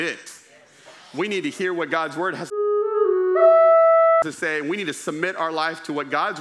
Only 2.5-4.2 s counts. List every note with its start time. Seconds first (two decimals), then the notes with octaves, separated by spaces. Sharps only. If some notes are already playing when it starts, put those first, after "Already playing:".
Already playing: G#4
2.82 A4
2.94 G#4
3.05 F#4
3.36 E5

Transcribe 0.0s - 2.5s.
it. We need to hear what God's word has